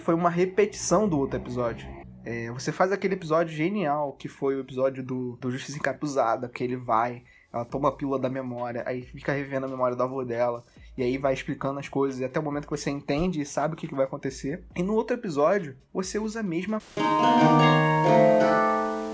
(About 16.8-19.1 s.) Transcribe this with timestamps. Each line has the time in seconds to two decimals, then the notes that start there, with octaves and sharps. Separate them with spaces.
16.97 G#3 D#4
17.19 A#3 B3
17.38 D#3 D5 G5
17.59 C#5 A#5 C6
18.04 F3 A3 D#4
18.40 G4 A4 B4